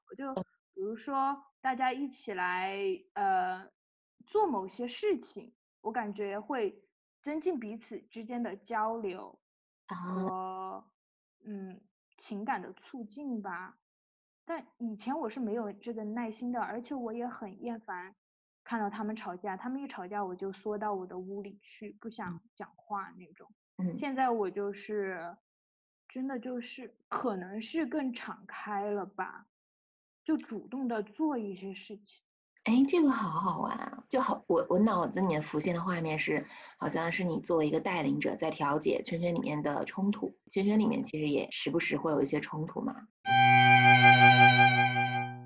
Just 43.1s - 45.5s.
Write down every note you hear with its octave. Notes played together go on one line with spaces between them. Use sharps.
B2 G5